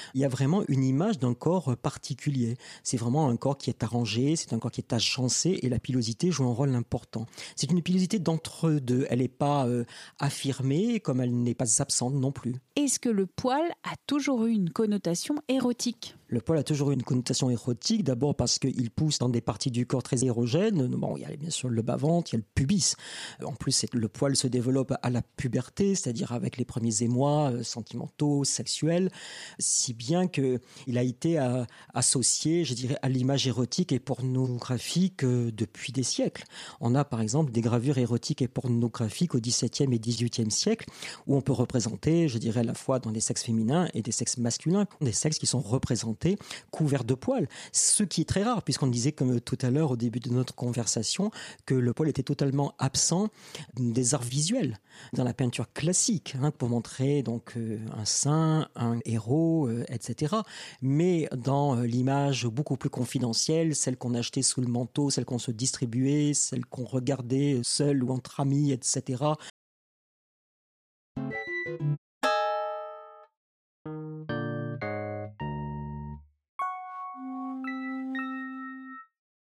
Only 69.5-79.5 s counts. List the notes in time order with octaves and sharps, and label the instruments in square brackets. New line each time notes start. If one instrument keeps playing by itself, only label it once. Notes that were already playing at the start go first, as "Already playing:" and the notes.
[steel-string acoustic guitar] C#3 A3 C4
[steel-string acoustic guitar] A4 C#5 G5 [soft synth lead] B6
[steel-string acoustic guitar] F4
D#3 F4 B4
[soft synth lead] D3 [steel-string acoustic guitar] C4 E4
[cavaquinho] A4 D#5 G#5
[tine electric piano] D#3
A#2 D3 D5 G6
G#2 G#3 C#5 D#5 F#5 C7
D2 A#5
[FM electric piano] F#5 C#6
[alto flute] C4
[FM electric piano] E6 B6
E6 A#6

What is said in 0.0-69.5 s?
Il y a vraiment une image d'un corps particulier. C'est vraiment un corps qui est arrangé, c'est un corps qui est agencé et la pilosité joue un rôle important. C'est une pilosité d'entre-deux. Elle n'est pas euh, affirmée comme elle n'est pas absente non plus. Est-ce que le poil a toujours eu une connotation érotique? Le poil a toujours eu une connotation érotique, d'abord parce qu'il pousse dans des parties du corps très érogènes. Bon, il y a bien sûr le bas-ventre, il y a le pubis. En plus, le poil se développe à la puberté, c'est-à-dire avec les premiers émois euh, sentimentaux, sexuels, si bien que il a été euh, associé, je dirais, à l'image érotique et pornographique euh, depuis des siècles. On a par exemple des gravures érotiques et pornographiques au XVIIe et XVIIIe siècle où on peut représenter, je dirais, à la fois dans des sexes féminins et des sexes masculins, des sexes qui sont représentés couverts de poils, ce qui est très rare puisqu'on disait comme tout à l'heure au début de notre conversation que le poil était totalement absent des arts visuels dans la peinture classique hein, pour montrer donc euh, un saint, un héros, euh, etc. Mais dans euh, l'image beaucoup plus confidentielle, celle qu'on achetait sous le manteau, celle qu'on se distribuait, celle qu'on regardait seul ou entre amis, etc.